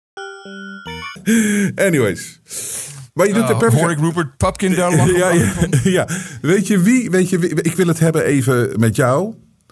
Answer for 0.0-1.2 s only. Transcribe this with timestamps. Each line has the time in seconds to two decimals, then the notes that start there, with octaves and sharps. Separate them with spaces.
0.17 G4 F6 F#6
0.45 G3
0.86 E2 A#4 A6 C#7 D7 F#7
1.02 C#6 D6 A6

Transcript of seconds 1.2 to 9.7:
Anyways. Maar je doet uh, perfect. Hoor ik Rupert Papkin daar ja, ja, ja, Weet je wie? Weet je wie? Ik wil het hebben even met jou.